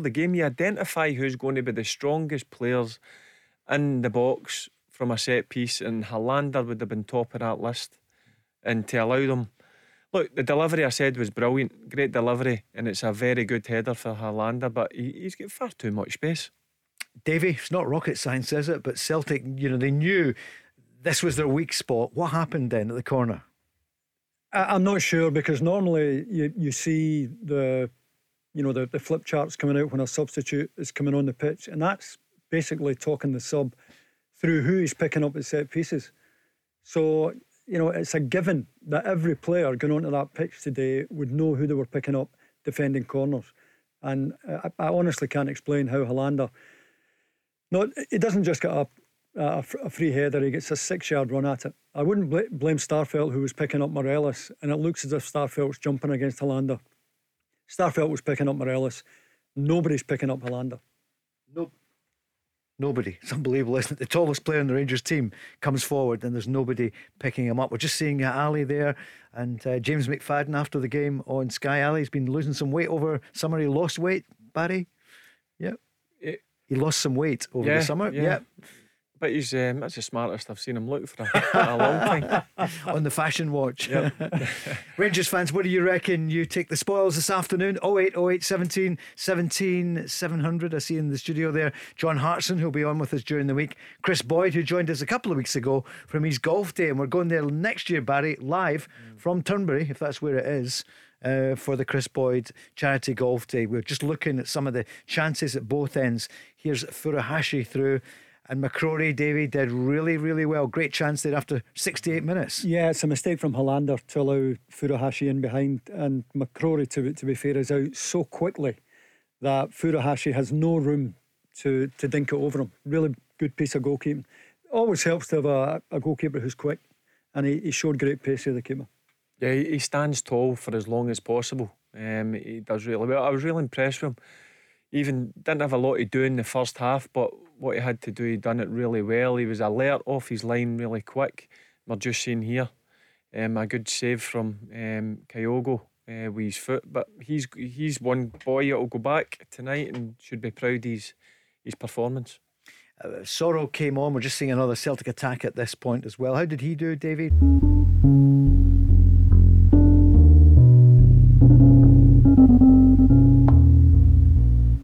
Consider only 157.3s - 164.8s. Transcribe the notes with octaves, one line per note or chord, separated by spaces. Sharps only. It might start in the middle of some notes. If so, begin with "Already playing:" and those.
Already playing: D#2
C#4
F1 D4
C#3 C#4
F1
F1
F1
F1 D4
D#2
B2
F#1
B2 C#4
D4
C#4
F#1
F#1 C#4
C4
B3
C4
F#1
C4
B2 C#4
E2
A#1
A#1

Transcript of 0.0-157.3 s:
the game, you identify who's going to be the strongest players in the box from a set piece, and Hallander would have been top of that list. And to allow them, look, the delivery I said was brilliant, great delivery, and it's a very good header for Helander, but he, he's got far too much space. Davy, it's not rocket science, is it? But Celtic, you know, they knew this was their weak spot. What happened then at the corner? I, I'm not sure because normally you, you see the you know the, the flip charts coming out when a substitute is coming on the pitch, and that's basically talking the sub through who he's picking up at set pieces. So you know it's a given that every player going onto that pitch today would know who they were picking up defending corners, and I, I honestly can't explain how Helander. No, he doesn't just get a, a, a free header; he gets a six-yard run at it. I wouldn't bl- blame Starfelt, who was picking up Morelos, and it looks as if Starfelt's jumping against Helander. Starfelt was picking up Morelos. Nobody's picking up Helander. Nope. Nobody. It's unbelievable, isn't it? The tallest player in the Rangers team comes forward and there's nobody picking him up. We're just seeing uh, Ali there and uh, James McFadden after the game on Sky. Ali's been losing some weight over summer. He lost weight Barry? Yep. It- he lost some weight over Yeah, the summer. yeah. Yep. But he's um, that's the smartest I've seen him look for a, a long time. on the fashion watch. Rangers fans, what do you reckon? You take the spoils this afternoon? 08 08 17 17 700. I see in the studio there John Hartson, who'll be on with us during the week. Chris Boyd, who joined us a couple of weeks ago from his golf day. And we're going there next year, Barry, live from Turnberry, if that's where it is. Uh, for the Chris Boyd Charity Golf Day. We're just looking at some of the chances at both ends. Here's Furuhashi through, and McCrorie, Davy did really, really well. Great chance there after 68 minutes. Yeah, it's a mistake from Helander to allow Furuhashi in behind, and McCrorie, to, to be fair, is out so quickly that Furuhashi has no room to, to dink it over him. Really good piece of goalkeeping. Always helps to have a, a goalkeeper who's quick, and he, he showed great pace here, the keeper. Yeah, he he stands tall for as long as possible. Um, he does really well. I was really impressed with him. Even didn't have a lot to do in the first half, but what he had to do, he done it really well. He was alert off his line really quick. We're just seeing here um, a good save from um, Kyogo uh, with his foot, but he's he's one boy that'll go back tonight and should be proud of his his performance. Uh, Soro came on. We're just seeing another Celtic attack at this point as well. How did he do, Davy?